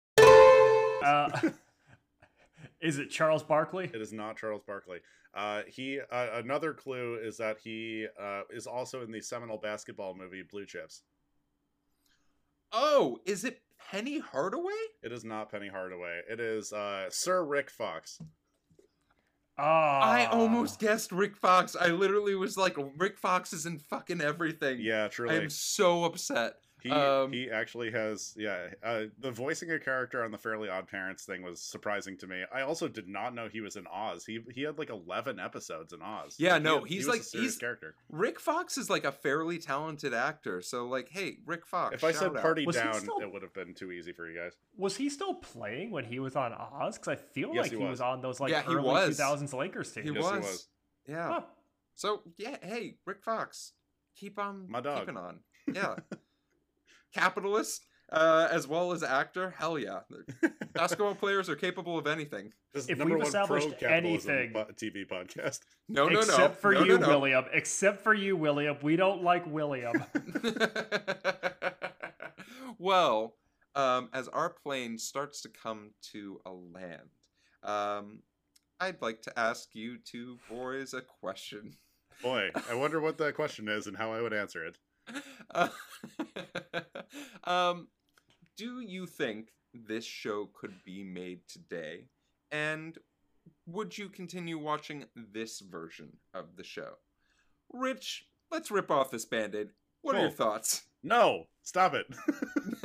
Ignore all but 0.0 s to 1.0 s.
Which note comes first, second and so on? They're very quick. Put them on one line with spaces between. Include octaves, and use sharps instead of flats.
A4 B4 C5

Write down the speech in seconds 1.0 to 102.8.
Uh, is it Charles Barkley? It is not Charles Barkley. Uh, he. Uh, another clue is that he uh, is also in the seminal basketball movie Blue Chips. Oh, is it Penny Hardaway? It is not Penny Hardaway. It is uh, Sir Rick Fox. Oh, I ah. almost guessed Rick Fox. I literally was like, Rick Fox is in fucking everything. Yeah, truly. I'm so upset. He Um, he actually has yeah uh, the voicing a character on the Fairly Odd Parents thing was surprising to me. I also did not know he was in Oz. He he had like eleven episodes in Oz. Yeah, Like, he no, had- he's was like- a serious he's- character. Rick Fox is like a fairly talented actor. So, like, hey, Rick Fox. If I said shout out. Party Was Down, still- it would have been too easy for you guys. Was he still playing when he was on Oz? Because I feel Yes, like he he, was. was. on those like Yeah, early 2000s Lakers team. He Yes, was. he was. Yeah. Huh. So, yeah, hey, Rick Fox, keep on My dog. keeping on. Yeah. Capitalist uh, as well as actor, hell yeah. Basketball players are capable of anything. This is If number we've one established pro-capitalism anything- po- TV podcast. No, no, no. Except for No, you, no, no. William. Except for you, William. We don't like William. well, um, as our plane starts to come to a land, um, I'd like to ask you two boys a question. Boy, I wonder what that question is and how I would answer it. Uh, um, do you think this show could be made today? And would you continue watching this version of the show? Rich, let's rip off this band aid. What are your thoughts? No, stop it.